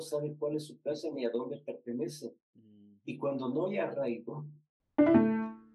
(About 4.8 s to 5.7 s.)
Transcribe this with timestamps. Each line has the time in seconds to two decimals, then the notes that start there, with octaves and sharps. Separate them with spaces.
4.98 D4
5.06 E4
5.14 A3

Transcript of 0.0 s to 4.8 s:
sabe cuál es su casa ni a dónde pertenece. Mm. Y cuando no hay arraigo,